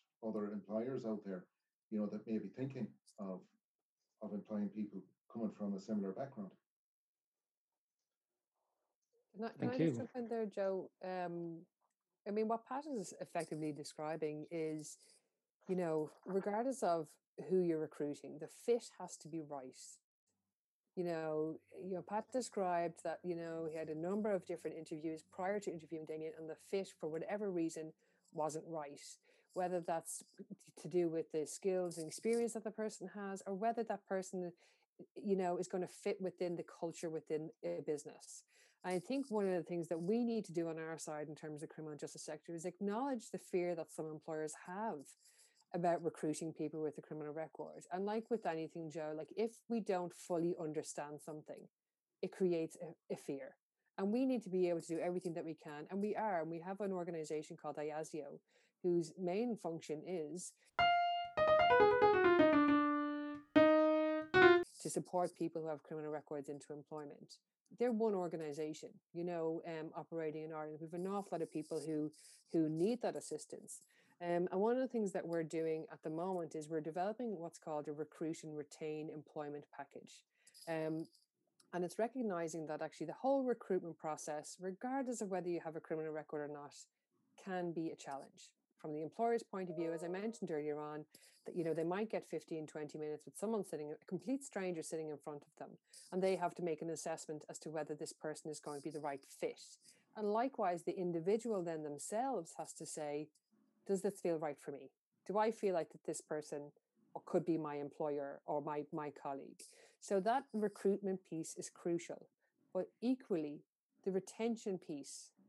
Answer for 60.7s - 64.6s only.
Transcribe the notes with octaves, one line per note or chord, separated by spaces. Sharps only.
F5
D#5
D#5
F5
B4
G#4
B4
G#4
F#4
F4
D#4
D4
D4
D#4
F#4
F4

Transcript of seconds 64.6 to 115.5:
to support people who have criminal records into employment they're one organization, you know, um, operating in Ireland. We have an awful lot of people who who need that assistance. Um, and one of the things that we're doing at the moment is we're developing what's called a recruit and retain employment package. Um, and it's recognizing that actually the whole recruitment process, regardless of whether you have a criminal record or not, can be a challenge from the employer's point of view, as I mentioned earlier on, that you know they might get 15, 20 minutes with someone sitting, a complete stranger sitting in front of them, and they have to make an assessment as to whether this person is going to be the right fit. And likewise, the individual then themselves has to say, does this feel right for me? Do I feel like that this person could be my employer or my my colleague? So that recruitment piece is crucial, but equally the retention piece